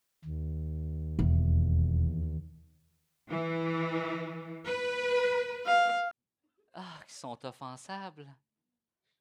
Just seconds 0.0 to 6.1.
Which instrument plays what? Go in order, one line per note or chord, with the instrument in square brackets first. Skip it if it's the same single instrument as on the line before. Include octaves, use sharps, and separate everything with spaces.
[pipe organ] D#2
[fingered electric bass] E1 [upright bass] E2
[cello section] E3
B4
[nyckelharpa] F5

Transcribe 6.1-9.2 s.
ah, qui sont offensables.